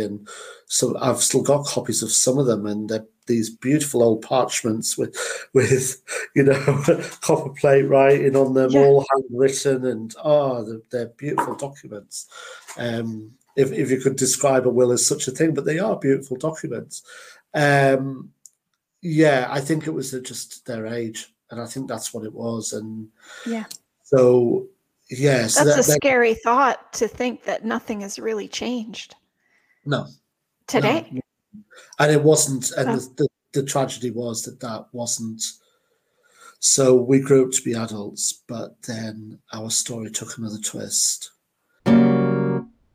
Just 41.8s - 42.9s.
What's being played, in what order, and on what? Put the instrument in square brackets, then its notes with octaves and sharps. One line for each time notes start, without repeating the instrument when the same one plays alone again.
[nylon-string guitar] C#3 F#3 G3 A#3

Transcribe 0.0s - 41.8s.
and so I've still got copies of some of them, and they're these beautiful old parchments with, with you know, copper plate writing on them, yeah. all handwritten, and oh, they're, they're beautiful documents. Um, if, if you could describe a will as such a thing, but they are beautiful documents. Um, yeah, I think it was just their age, and I think that's what it was. And yeah, so yeah, that's that, a scary thought to think that nothing has really changed. No, today, no. and it wasn't. And the, the, the tragedy was that that wasn't. So we grew up to be adults, but then our story took another twist